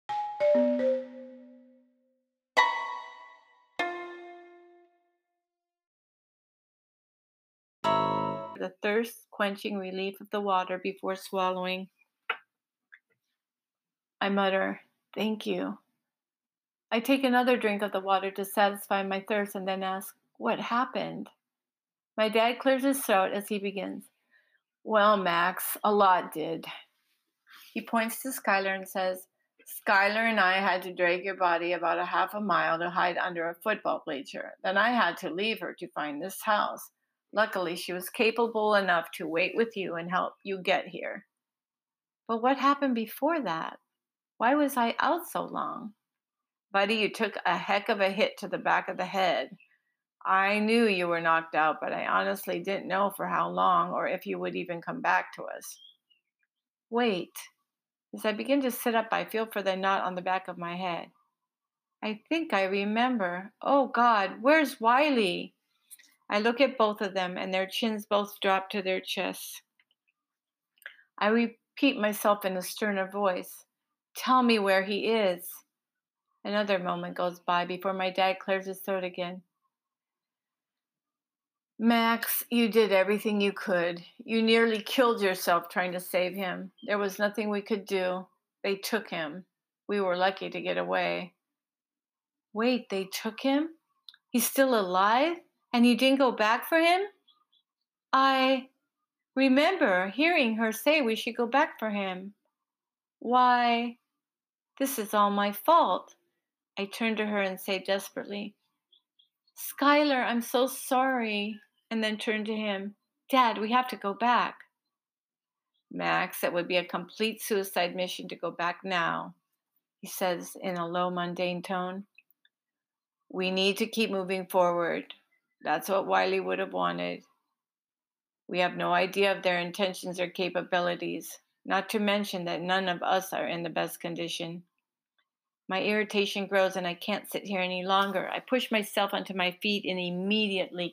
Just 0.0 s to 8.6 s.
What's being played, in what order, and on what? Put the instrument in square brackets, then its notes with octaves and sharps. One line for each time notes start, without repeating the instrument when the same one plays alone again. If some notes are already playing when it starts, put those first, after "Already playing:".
[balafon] G#5
D5
B3
C5
[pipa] A#5 B5 C#6
F4
[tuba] G#1 [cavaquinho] E4 C#5 [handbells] A#5 B5 E6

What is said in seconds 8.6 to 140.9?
the thirst quenching relief of the water before swallowing. I mutter, Thank you. I take another drink of the water to satisfy my thirst and then ask, What happened? My dad clears his throat as he begins. Well, Max, a lot did. He points to Skylar and says, Skylar and I had to drag your body about a half a mile to hide under a football bleacher. Then I had to leave her to find this house. Luckily, she was capable enough to wait with you and help you get here. But what happened before that? Why was I out so long? Buddy, you took a heck of a hit to the back of the head. I knew you were knocked out, but I honestly didn't know for how long or if you would even come back to us. Wait. As I begin to sit up, I feel for the knot on the back of my head. I think I remember. Oh God, where's Wiley? I look at both of them, and their chins both drop to their chests. I repeat myself in a sterner voice Tell me where he is. Another moment goes by before my dad clears his throat again. Max, you did everything you could. You nearly killed yourself trying to save him. There was nothing we could do. They took him. We were lucky to get away. Wait, they took him? He's still alive? And you didn't go back for him? I remember hearing her say we should go back for him. Why, this is all my fault. I turn to her and say desperately, Skylar, I'm so sorry. And then turned to him, Dad, we have to go back. Max, it would be a complete suicide mission to go back now, he says in a low, mundane tone. We need to keep moving forward. That's what Wiley would have wanted. We have no idea of their intentions or capabilities, not to mention that none of us are in the best condition. My irritation grows and I can't sit here any longer. I push myself onto my feet and immediately